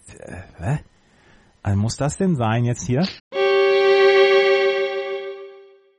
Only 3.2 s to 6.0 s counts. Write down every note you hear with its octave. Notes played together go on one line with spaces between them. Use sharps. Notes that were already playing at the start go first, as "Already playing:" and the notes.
G4 C#5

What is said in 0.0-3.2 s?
äh, hä? Also muss das denn sein jetzt hier?